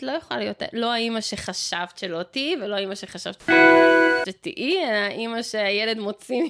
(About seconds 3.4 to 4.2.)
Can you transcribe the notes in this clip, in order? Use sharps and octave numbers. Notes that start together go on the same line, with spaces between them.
E4 F#4 B4 F#6